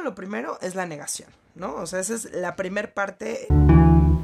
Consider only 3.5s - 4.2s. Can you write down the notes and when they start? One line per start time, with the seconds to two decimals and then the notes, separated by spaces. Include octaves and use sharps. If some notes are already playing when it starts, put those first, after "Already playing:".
Already playing: D2 D3
3.69 E3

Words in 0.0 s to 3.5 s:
lo primero es la negación, ¿no? O sea, esa es la primer parte,